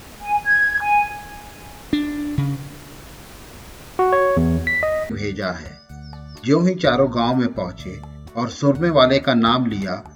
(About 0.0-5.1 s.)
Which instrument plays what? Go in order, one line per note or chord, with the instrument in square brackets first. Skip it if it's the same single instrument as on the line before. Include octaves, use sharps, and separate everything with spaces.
[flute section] G#5
G#6
G#5
[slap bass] D4
C#3
[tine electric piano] F#4
C#5
E2
B6
D#5